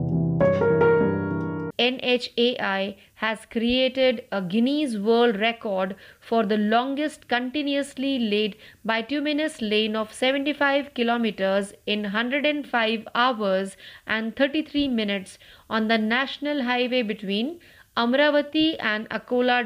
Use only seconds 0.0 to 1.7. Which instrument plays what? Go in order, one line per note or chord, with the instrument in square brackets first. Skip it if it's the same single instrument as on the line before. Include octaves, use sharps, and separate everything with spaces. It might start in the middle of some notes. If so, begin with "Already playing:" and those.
Already playing: [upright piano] E2 C3 E3
C3 E3
G2 C#5
A#4
E3
A#4
G2
E3